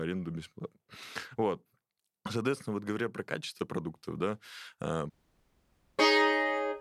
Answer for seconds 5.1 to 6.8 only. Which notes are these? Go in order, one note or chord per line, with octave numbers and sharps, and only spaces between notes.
D#4 G#4 C#5